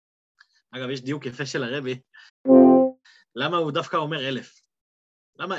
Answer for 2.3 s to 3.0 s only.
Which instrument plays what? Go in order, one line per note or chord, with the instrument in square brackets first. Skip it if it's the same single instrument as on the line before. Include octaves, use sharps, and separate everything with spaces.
[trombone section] F2 C3 F3 C4